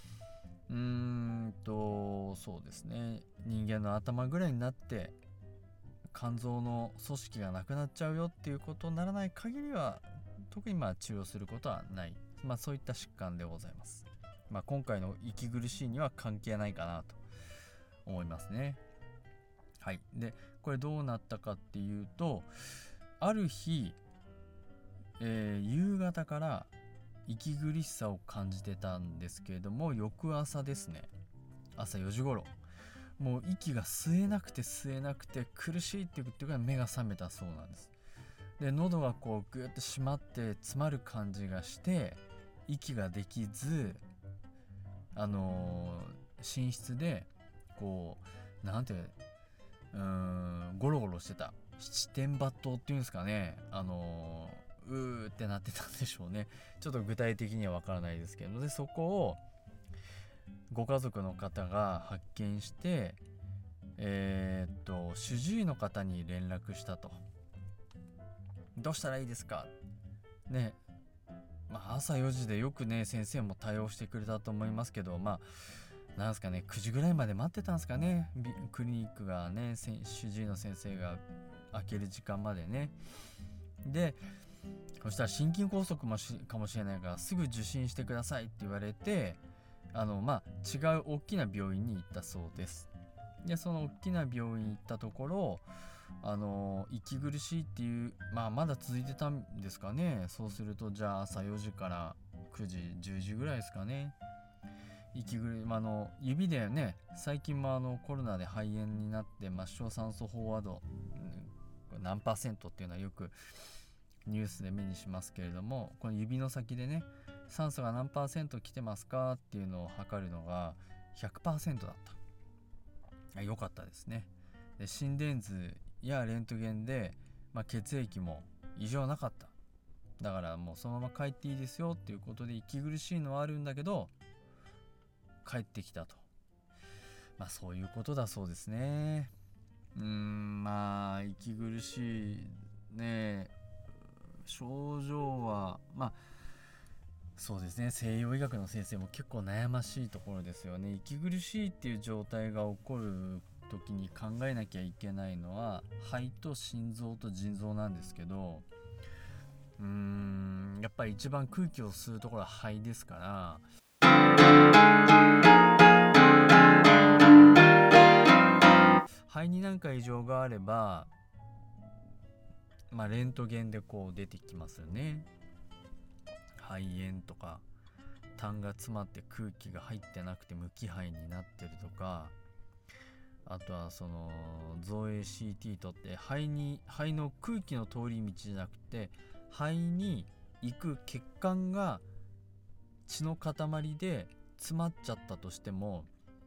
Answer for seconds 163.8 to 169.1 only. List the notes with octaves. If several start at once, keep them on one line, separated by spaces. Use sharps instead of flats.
G2 D3 F3 C4
G2 D3 F3 C4
D3 G#3 D#4
D3 G#3 D#4
F3 A#3 D#4 G#4
F3 A#3 D#4 G#4
D3 F3 G#3 C4
D3 F3 G#3 C4
G2 D3 G#3 D4
G2 D3 G#3 D4
D#3 G3 A#3 F4
D#3 G3 A#3 F4
G2 F3 C4 D#4
G2 F3 C4 D#4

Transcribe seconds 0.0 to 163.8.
うーんとそうですね。人間の頭ぐらいになって肝臓の組織がなくなっちゃうよっていうことにならない限りは特にまあ治療することはない、まあ、そういった疾患でございます、まあ、今回の息苦しいには関係ないかなと思いますね。はい。でこれどうなったかっていうとある日、えー、夕方から息苦しさを感じてたんですけれども翌朝ですね 朝4時頃 もう息が吸えなくて吸えなくて苦しいって言ってから目が覚めたそうなんです。で喉がこうグッと締まって詰まる感じがして息ができずあのー、寝室でこうなんてうーんゴロゴロしてた。七点抜刀っていうんですかね。あのーうーってなってたんでしょうね。ちょっと具体的にはわからないですけど。でそこをご家族の方が発見してえー、っと主治医の方に連絡したと。どうしたらいいですか？ね。まあ朝4時でよくね先生も対応してくれたと思いますけど。まあ なんすかね9時ぐらいまで待ってたんですかね。クリニックがね主治医の先生が開ける時間までね。でそしたら心筋梗塞もかもしれないからすぐ受診してくださいって言われてあのまあ違う大きな病院に行ったそうです。でその大きな病院行ったところあの息苦しいっていうまあまだ続いてたんですかね。そうするとじゃあ朝4時から 9時 10時ぐらいですかね。息苦し、まあの指でね最近もあのコロナで肺炎になって末梢酸素飽和度何パーセントっていうのはよくニュースで目にしますけれどもこの指の先でね酸素が何パーセント来てますかっていうのを測るのが 100%だった。良かったですね。で心電図やレントゲンで、まあ、血液も異常なかった。だからもうそのまま帰っていいですよっていうことで息苦しいのはあるんだけど帰ってきたと。まあそういうことだそうですね。うーんまあ息苦しいね。症状はまあそうですね。西洋医学の先生も結構悩ましいところですよね。息苦しいっていう状態が起こる時に考えなきゃいけないのは肺と心臓と腎臓なんですけどうーんやっぱり一番空気を吸うところは肺ですから